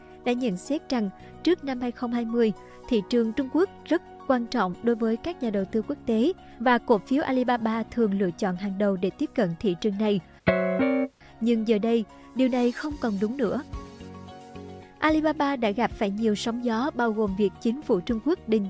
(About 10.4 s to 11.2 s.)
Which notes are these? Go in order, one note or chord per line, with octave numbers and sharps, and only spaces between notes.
F#3 F#4 C5 C#5 E5
C4 A#4 C#5 D5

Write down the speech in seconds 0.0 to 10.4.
đã nhận xét rằng trước năm 2020, thị trường Trung Quốc rất quan trọng đối với các nhà đầu tư quốc tế và cổ phiếu Alibaba thường lựa chọn hàng đầu để tiếp cận thị trường này.